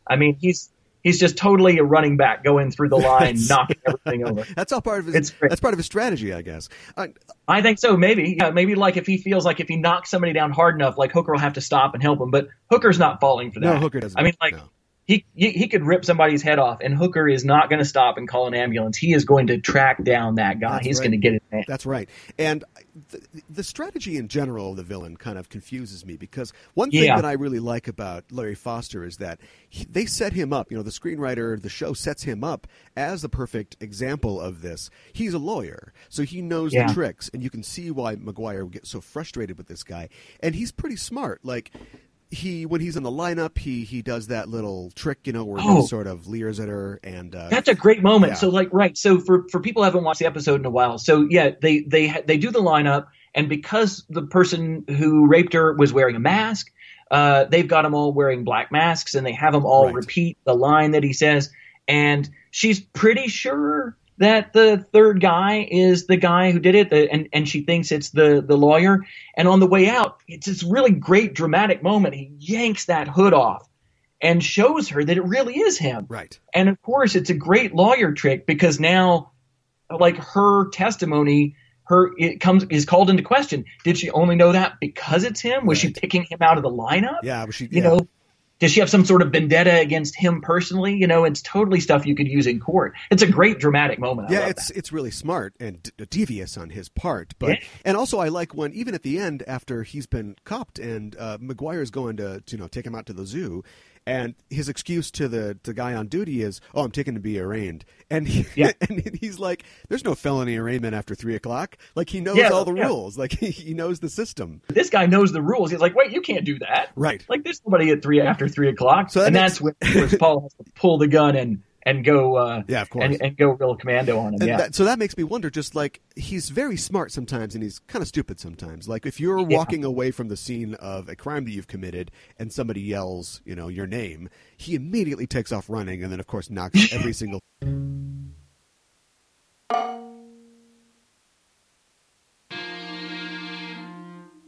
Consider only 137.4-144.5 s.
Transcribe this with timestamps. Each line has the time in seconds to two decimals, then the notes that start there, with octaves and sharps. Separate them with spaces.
137.62 D#2 C#3
139.70 A#3 F#5
142.52 F3 A#3 D#4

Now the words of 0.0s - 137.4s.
I mean, he's he's just totally a running back going through the line, knocking everything over. That's all part of his. It's. That's part of his strategy, I guess. Uh, I think so. Maybe, yeah, maybe like if he feels like if he knocks somebody down hard enough, like Hooker will have to stop and help him. But Hooker's not falling for that. No, Hooker doesn't. I mean, like No. he, he could rip somebody's head off, and Hooker is not going to stop and call an ambulance. He is going to track down that guy. That's He's right. going to get man. That's right. And the, the strategy in general of the villain kind of confuses me because one thing Yeah. that I really like about Larry Foster is that he, they set him up. You know, the screenwriter, the show sets him up as the perfect example of this. He's a lawyer, so he knows Yeah. the tricks, and you can see why McGuire would get so frustrated with this guy. And he's pretty smart. Like. He when he's in the lineup, he he does that little trick, you know, where he Oh. sort of leers at her, and uh, That's a great moment. Yeah. So like right. So for for people who haven't watched the episode in a while, so yeah, they they they do the lineup, and because the person who raped her was wearing a mask, uh, they've got them all wearing black masks, and they have them all Right. repeat the line that he says, and she's pretty sure that the third guy is the guy who did it, the, and and she thinks it's the the lawyer. And on the way out, it's this really great dramatic moment. He yanks that hood off and shows her that it really is him. right. And of course, it's a great lawyer trick because now, like her testimony, her it comes is called into question. Did she only know that because it's him? Was she picking him out of the lineup? Yeah, Was she, You yeah. know, does she have some sort of vendetta against him personally? You know, it's totally stuff you could use in court. It's a great dramatic moment. I yeah, it's that. it's really smart and d- devious on his part, but Yeah. and also I like when even at the end after he's been copped and uh, McGuire's going to, to you know take him out to the zoo, And his excuse to the the guy on duty is, "Oh, I'm taking to be arraigned," and he, Yeah. and he's like, "There's no felony arraignment after three o'clock." Like he knows Yeah, all the yeah. rules. Like he, he knows the system. This guy knows the rules. He's like, wait, you can't do that. Right. Like there's nobody at three after three o'clock. So that and makes- that's when Paul has to pull the gun and and go uh, Yeah, of course. and, and go real commando on him. And yeah. that, so that makes me wonder. Just like he's very smart sometimes, and he's kind of stupid sometimes. Like if you're Yeah. walking away from the scene of a crime that you've committed, and somebody yells, you know, your name, he immediately takes off running, and then of course knocks every single